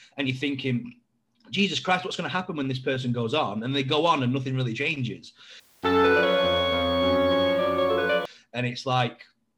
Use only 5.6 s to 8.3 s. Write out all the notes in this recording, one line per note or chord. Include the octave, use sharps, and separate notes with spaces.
F#2 A4
B4
F3 D5
C#5
F2
F2
F#2
F3
F#2 D5
C#5
F3 A4
B4
D5